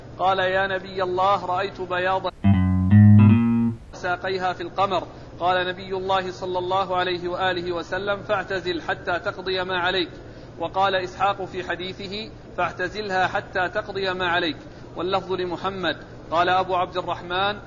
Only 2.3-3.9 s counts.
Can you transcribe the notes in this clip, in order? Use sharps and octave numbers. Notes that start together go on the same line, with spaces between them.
G2
F#2
G#2
B2
A#2